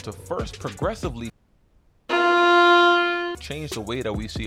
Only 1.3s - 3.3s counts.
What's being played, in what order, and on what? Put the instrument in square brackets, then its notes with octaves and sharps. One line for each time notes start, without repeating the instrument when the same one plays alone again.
[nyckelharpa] F4